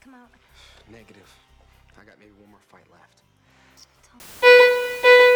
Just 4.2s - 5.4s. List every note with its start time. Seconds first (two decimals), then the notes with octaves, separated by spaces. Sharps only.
4.43 B4
5.04 B4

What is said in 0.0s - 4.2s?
come out? Negative. I got maybe one more fight left. Tell